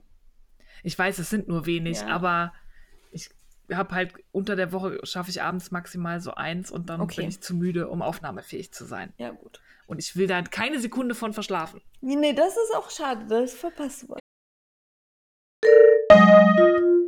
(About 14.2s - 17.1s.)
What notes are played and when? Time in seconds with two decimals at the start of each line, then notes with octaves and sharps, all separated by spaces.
15.63 A4 A#4 D5
16.10 F#3 G#3 D#5
16.58 F4